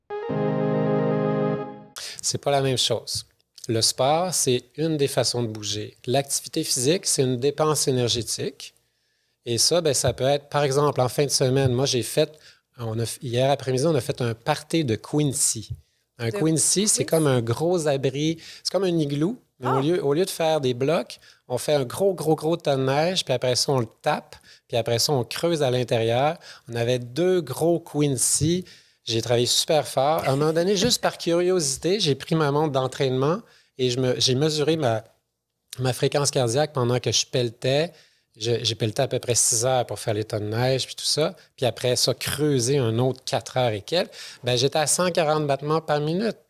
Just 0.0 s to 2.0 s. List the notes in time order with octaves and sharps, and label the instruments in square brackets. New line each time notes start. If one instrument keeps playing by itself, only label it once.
[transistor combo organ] G#4
A#4
C3 D#3 G#3 C4
G#4
A#4
G#4
A#4
G#4
A#4
G#4